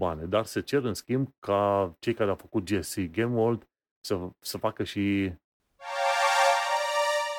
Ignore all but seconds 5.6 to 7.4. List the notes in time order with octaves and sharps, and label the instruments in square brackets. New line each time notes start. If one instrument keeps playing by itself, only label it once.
[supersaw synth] C#5 F5 G5 A5 A#5 D6
D5 A#5